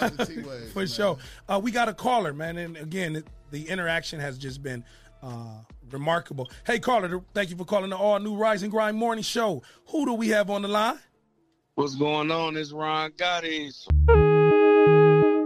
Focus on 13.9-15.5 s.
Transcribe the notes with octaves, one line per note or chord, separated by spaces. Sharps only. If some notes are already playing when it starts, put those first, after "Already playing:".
Already playing: D2
A#4
D#3 G#4
D#4
D#3
D#4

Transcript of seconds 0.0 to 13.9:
out to T Wade. For sure. Uh, we got a caller, man. And again, the interaction has just been uh, remarkable. Hey, caller, thank you for calling the all new Rise and Grind Morning Show. Who do we have on the line? What's going on? It's Ron Gotti.